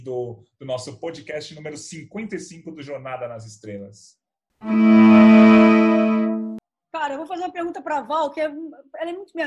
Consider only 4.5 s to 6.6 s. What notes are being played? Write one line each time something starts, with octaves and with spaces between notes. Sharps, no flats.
A3 E4 D#5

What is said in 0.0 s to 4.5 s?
do, do nosso podcast número 55 do Jornada nas Estrelas?